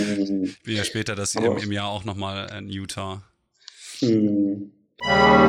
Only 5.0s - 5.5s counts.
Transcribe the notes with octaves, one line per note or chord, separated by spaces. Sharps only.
D#2 C#3 G3 B5